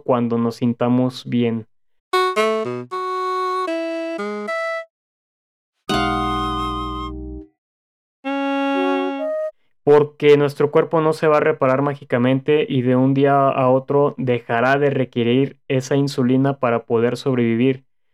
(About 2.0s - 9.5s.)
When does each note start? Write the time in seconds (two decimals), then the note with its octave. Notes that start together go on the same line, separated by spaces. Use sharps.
2.13 F#4
2.37 A3
2.65 B2
2.92 F#4
3.67 E4
4.18 G#3
4.48 E5
5.89 B1 G#3 D#4 G4 F5 F#5 C6 D#6
8.26 C#4
8.75 F#4
9.19 D#5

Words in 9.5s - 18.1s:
Porque nuestro cuerpo no se va a reparar mágicamente y de un día a otro dejará de requerir esa insulina para poder sobrevivir